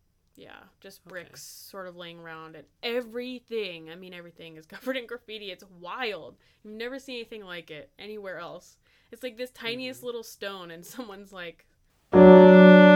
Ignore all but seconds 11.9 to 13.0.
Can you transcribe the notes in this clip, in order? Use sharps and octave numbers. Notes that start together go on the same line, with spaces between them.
F#3 D4